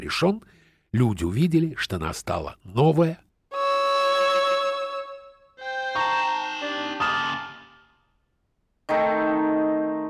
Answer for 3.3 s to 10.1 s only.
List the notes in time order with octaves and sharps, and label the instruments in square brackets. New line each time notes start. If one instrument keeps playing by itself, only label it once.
[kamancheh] C#5 E6
[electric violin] C5 G5
[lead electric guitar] D#4 A5 [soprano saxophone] A#5 [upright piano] C#6
[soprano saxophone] D4 [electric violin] G4
[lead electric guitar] C#3 A#3 [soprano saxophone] A5 [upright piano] D#6 F6 E7
[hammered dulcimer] D#3 A3 C4 D#4